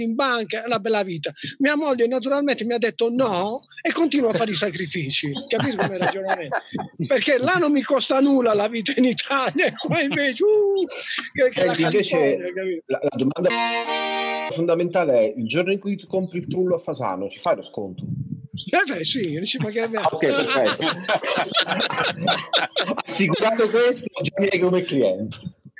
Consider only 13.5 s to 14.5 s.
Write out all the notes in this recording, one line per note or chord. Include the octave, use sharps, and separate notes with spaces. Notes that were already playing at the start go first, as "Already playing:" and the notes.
Already playing: A#3 F4 A#5
A#3 D#4 G4 G5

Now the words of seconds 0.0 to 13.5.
in banca, la bella vita. Mia moglie naturalmente mi ha detto no e continuo a fare i sacrifici, capite come ragionamento? Perché là non mi costa nulla la vita in Italia qua invece, uh, che, che la, invece la, la, domanda